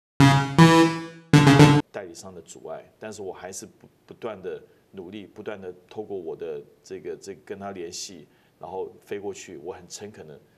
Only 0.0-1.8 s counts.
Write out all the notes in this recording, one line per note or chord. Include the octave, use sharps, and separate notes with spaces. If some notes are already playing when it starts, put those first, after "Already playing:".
C#3
E3
D3
C#3
D3